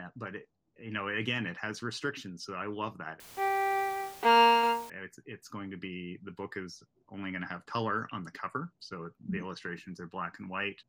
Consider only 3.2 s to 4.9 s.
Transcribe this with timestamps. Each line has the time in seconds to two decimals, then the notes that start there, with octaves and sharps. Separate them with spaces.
3.38 G4
4.23 A#3 F6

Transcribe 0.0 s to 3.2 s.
But it, you know, again, it has restrictions, so I love that.